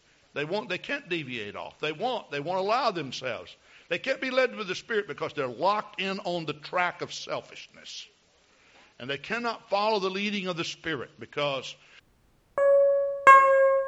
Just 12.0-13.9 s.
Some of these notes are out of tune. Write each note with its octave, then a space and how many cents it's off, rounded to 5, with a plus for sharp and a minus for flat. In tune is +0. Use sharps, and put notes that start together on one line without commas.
C#5 +15
C#5 -45